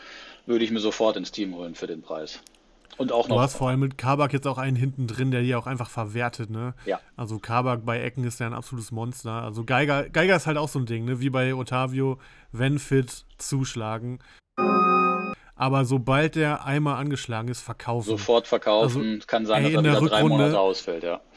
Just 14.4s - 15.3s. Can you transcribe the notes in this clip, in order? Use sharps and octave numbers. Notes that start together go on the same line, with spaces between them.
F#3 G#3 C4 D#6